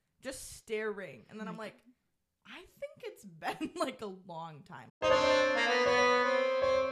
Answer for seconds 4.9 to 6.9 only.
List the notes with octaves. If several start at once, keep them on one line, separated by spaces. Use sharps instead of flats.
D#4 C5
C4 D4 C#5
A#3
B3
B3 C#5
C4
C4 C#5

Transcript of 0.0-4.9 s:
just staring. And then I'm like, I think it's been like a long time.